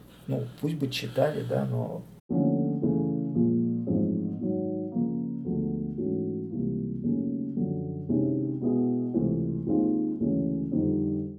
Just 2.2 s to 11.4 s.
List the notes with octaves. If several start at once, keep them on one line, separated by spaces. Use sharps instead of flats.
D#2 D3 F3 A3 C#4
C#3 E3 A3
A#1 A#2 F3 G#3
A1 G#2 F3 G#3 C4
G#2 D#3 F#3
C#3 F3 A#3
D2 D3 F3 G#3 B3
G#2 E3 A3 C#4 F#4
C#2 C3 E3 G3 A#3
D#2 C#3 F#3 A3 C#4
F#2 D3 F3
C3 D#3 G#3 C#4 E4
B2 G#3 B3 E4 G#4
C#2 C3 E3 A3 C4
D#2 D#3 G#3 C4 F4
D2 C#3 E3 G#3 C#4
F2 D3 G3 C4 D#4